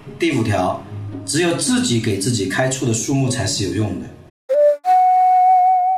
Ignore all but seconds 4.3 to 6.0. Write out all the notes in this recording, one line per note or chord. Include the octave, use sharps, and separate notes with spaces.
C5
D5
F#5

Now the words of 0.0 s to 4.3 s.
第五条，只有自己给自己开出的书目才是有用的。